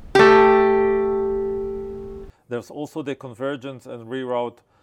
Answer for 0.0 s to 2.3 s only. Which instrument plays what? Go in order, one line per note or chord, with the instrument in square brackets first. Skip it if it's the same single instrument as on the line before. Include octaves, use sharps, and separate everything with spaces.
[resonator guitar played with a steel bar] A3 G4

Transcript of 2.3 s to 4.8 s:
There's also the convergence and reroute